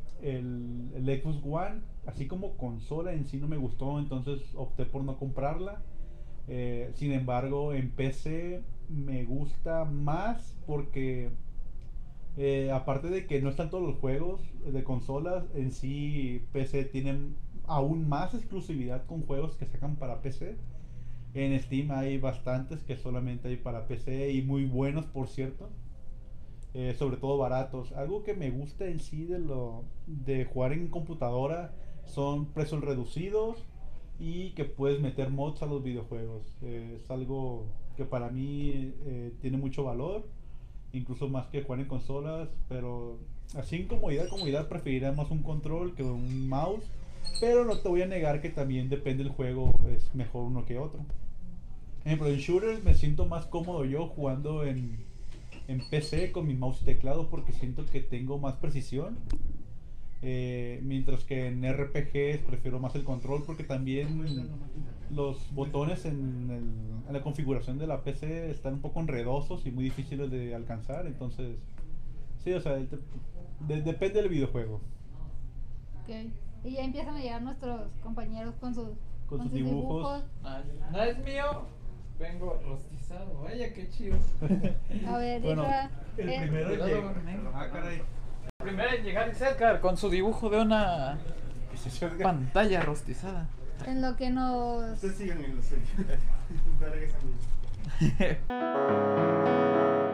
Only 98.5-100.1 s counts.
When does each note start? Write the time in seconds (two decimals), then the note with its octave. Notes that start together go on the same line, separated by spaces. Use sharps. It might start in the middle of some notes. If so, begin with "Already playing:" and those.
Already playing: B3
98.60 E4
98.75 C#3
98.88 G#2
99.17 E3
99.46 B3
99.74 E4